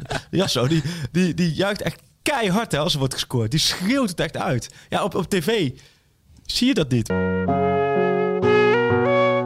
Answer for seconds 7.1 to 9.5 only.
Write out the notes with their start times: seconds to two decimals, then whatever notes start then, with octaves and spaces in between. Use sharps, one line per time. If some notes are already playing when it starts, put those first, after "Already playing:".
Already playing: F#2 A#4
7.47 C#3 G#4
7.95 F#3
8.42 B2 G#4
8.74 A#4
8.90 B2
9.05 C#5